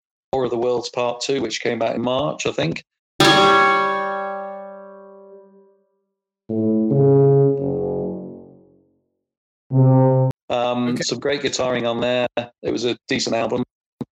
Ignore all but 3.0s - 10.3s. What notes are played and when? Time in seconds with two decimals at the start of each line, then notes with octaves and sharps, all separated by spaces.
3.20 G3 C#5
6.49 A2
6.91 C#3
7.60 F#1
9.73 C3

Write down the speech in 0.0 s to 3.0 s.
War of the Worlds Part Two, which came out in March, I think.